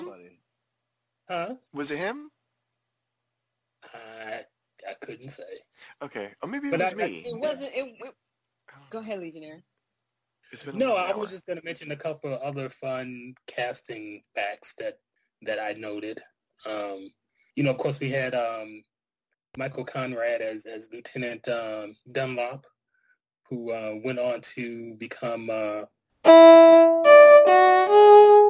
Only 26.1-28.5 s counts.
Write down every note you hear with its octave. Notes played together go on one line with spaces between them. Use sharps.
E4
D5
F#4
G#4